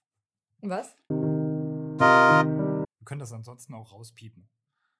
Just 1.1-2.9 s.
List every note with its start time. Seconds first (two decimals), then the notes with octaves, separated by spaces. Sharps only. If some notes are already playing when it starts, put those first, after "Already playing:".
Already playing: C3 D#3
1.23 D#3
2.00 C3 F4 A#4 D#5
2.29 D#3
2.59 G3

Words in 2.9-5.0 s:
Wir können das ansonsten auch rauspiepen.